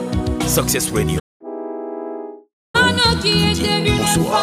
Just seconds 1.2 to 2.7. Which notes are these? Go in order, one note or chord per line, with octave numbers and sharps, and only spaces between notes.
B3 D#4 E4 G4 G#4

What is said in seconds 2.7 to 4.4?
Un homme qui était une Bonsoir.